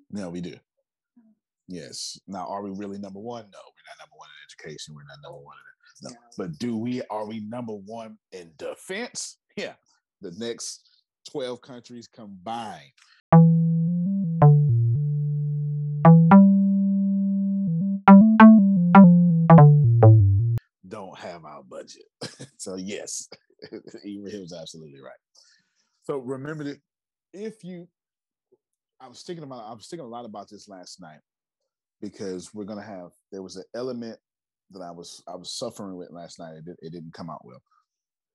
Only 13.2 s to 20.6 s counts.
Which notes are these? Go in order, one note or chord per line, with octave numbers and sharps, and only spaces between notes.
E3
F3
G3
E3
D3
A#2
D3
E3
G3
E3
G3
G3
A3
A3
G3
F3
G3
F3
E3
E3
D3
A#2
A2
G2
A#2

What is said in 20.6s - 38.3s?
don't have our budget. so yes, Ibrahim was absolutely right. So remember that if you, I was thinking about, I was thinking a lot about this last night because we're gonna have. There was an element that I was I was suffering with last night. It, did, it didn't come out well